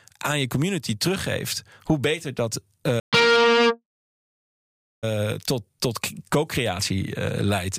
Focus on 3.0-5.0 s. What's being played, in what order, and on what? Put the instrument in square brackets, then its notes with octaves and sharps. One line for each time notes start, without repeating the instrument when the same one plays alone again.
[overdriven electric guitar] A#3